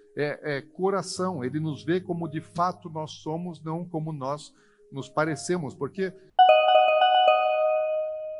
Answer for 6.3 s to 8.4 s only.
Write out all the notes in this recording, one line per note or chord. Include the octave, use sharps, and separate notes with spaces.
F#5
D#5
F#5
D#5
D#5
F#5
F#5
D#5